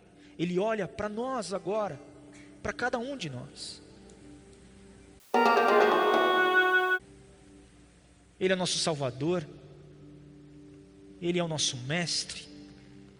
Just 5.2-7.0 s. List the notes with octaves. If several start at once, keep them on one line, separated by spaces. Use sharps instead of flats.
B3 A#4
A#3
A#3 G4
G#3 F4
F3 F#4
E3
E3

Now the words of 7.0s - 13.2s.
Ele é nosso Salvador, Ele é o nosso mestre,